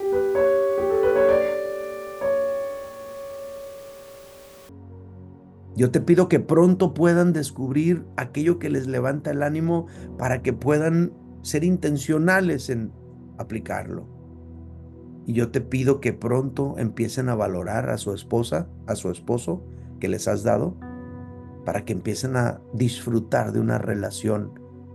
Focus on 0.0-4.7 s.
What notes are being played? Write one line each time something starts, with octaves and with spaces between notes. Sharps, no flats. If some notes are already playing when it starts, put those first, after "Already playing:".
Already playing: G4
B4
C#5
G4
A4
B4
C#5
D5
C#5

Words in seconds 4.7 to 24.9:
Yo te pido que pronto puedan descubrir aquello que les levanta el ánimo para que puedan ser intencionales en aplicarlo. Y yo te pido que pronto empiecen a valorar a su esposa, a su esposo que les has dado para que empiecen a disfrutar de una relación